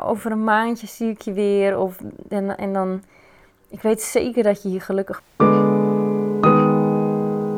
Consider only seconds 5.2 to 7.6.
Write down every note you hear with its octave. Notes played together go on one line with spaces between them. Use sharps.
D3 G#3 B3 D6
D#3 G#3 B3 D#6